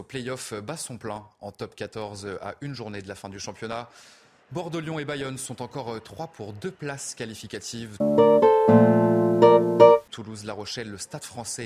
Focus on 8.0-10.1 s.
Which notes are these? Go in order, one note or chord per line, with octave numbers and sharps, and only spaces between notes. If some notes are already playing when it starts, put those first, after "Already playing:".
Already playing: D2 D3 A3
A#4 D5
A4 C5
A#2 F3 A3
A#4 D5
A#4 D5